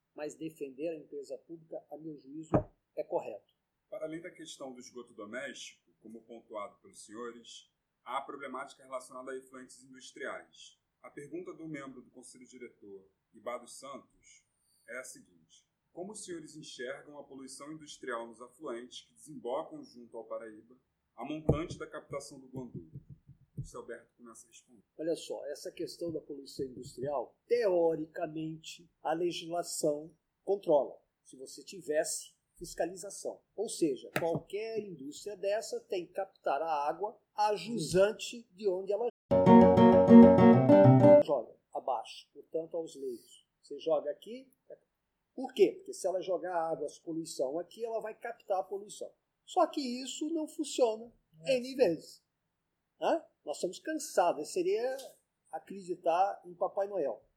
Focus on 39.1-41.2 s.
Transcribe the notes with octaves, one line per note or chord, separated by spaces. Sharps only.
F#2
F#3 A#3
F#2
F#3 A#3
F#2
F#3 A#3
F#2
F#3 A#3
C3
G3 D4
C3
G3 D4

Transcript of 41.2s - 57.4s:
joga, abaixo, portanto, aos leitos. Você joga aqui. Por quê? Porque se ela jogar água, a poluição aqui, ela vai captar a poluição. Só que isso não funciona N vezes. Hã? Nós estamos cansados, seria acreditar em Papai Noel.